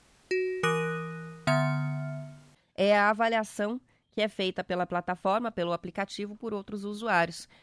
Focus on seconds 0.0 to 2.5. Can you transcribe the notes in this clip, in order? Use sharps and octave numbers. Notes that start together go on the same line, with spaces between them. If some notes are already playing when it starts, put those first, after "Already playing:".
F#4
E3 A#4 D#6 F#6 A#6 D#7
D3 B3 E5 F6 C#7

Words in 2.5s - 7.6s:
é a avaliação que é feita pela plataforma, pelo aplicativo, por outros usuários.